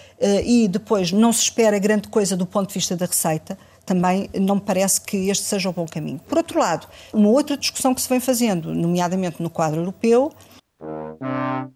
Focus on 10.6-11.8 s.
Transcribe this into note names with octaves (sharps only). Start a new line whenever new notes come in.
D#2
C3 D4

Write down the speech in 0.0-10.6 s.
eh, e depois não se espera grande coisa do ponto de vista da receita, também não me parece que este seja o bom caminho. Por outro lado, uma outra discussão que se vem fazendo, nomeadamente no quadro europeu,